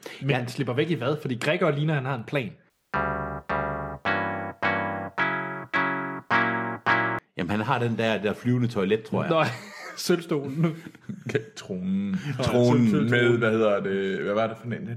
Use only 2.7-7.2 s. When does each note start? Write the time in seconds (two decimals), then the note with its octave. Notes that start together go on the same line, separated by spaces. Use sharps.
2.94 D2 C#3 G3
3.49 D2 C#3 G3
4.05 G2 E3 A#3 C#4 F#4
4.63 G2 E3 A#3 C#4 F#4
5.18 C#3 F#3 C#4 E4
5.74 C#3 F#3 C#4 E4
6.31 A#2 F#3 A#3 C#4 E4
6.86 A#2 F#3 A#3 C#4 E4